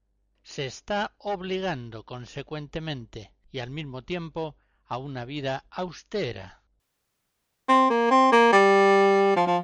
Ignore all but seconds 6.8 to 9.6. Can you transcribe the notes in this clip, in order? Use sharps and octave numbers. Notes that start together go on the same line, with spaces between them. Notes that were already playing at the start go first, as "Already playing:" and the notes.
C4
A#3
C4
A#3
G3
F3
F3